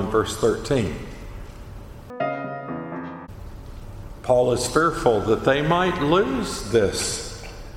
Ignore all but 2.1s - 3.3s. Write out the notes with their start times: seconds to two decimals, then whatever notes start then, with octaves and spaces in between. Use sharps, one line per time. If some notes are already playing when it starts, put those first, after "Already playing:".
Already playing: B3
2.20 C#3 D#5 F5
2.44 C#3
2.68 E2
2.92 F2